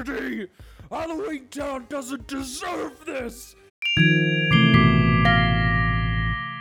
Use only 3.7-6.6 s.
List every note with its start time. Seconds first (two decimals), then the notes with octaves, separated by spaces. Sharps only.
3.82 D7 F7
3.97 D#3 F3 G#6 D7
4.51 C3 E3 A3 D6 C7 G7
4.74 A1 B2 D6 B6 C7
5.25 F5 A#6 B6 G7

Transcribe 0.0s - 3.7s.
D? Halloween Town doesn't deserve this!